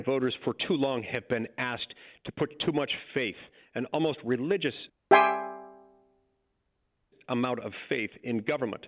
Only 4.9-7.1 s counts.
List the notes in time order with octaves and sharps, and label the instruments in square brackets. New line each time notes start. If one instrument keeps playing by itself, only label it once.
[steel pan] G4 E5 G5 G#5 C6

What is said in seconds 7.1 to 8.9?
amount of faith in government.